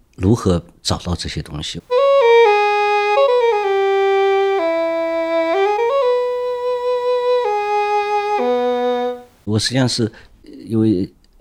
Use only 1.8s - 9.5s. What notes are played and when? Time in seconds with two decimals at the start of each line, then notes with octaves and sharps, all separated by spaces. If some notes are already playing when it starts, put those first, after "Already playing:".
1.91 B4
1.98 C#5
2.22 A#4
2.45 G#4
3.17 C#5
3.28 B4
3.41 A#4
3.52 G#4
3.64 G4
4.59 E4
5.54 G4
5.66 G#4
5.78 A#4
5.90 C#5
6.02 B4
7.45 G#4
8.39 B3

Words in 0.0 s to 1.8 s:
如何找到这些东西？